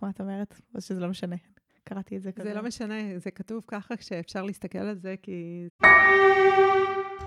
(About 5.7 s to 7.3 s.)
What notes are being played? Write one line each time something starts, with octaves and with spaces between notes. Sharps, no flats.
G4 D6 A#6 C#7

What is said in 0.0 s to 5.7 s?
מה את אומרת? או שזה לא משנה. קראתי את זה כזה. זה לא משנה, זה כתוב ככה כשאפשר להסתכל על זה, כי